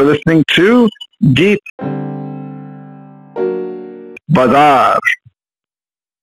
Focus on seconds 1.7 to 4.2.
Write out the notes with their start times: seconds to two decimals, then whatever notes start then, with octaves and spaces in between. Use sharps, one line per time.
1.79 D3 G3 C4
3.36 F#3 A#3 D4 F#4 A#4